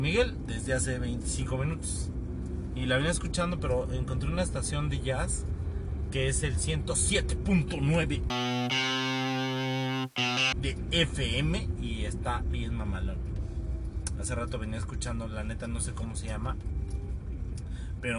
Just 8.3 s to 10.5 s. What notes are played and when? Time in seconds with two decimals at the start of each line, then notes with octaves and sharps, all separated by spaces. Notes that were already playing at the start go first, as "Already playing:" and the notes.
Already playing: B2
8.71 C3
10.18 B2
10.37 C3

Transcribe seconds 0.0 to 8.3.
Miguel desde hace 25 minutos. Y la venía escuchando, pero encontré una estación de jazz que es el 107.9